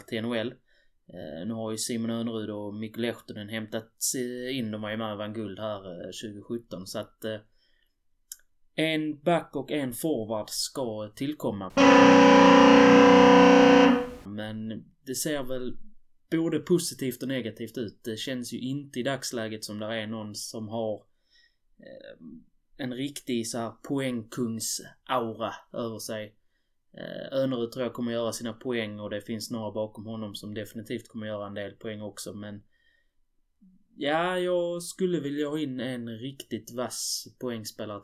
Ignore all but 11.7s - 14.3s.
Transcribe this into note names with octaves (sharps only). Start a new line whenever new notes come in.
B3 C#4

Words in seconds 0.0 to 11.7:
till NHL. Eh, nu har ju Simon Önerud och Mikko Lehtonen hämtat eh, in, de har ju med och vann guld här 2017 så att en back och en forward ska tillkomma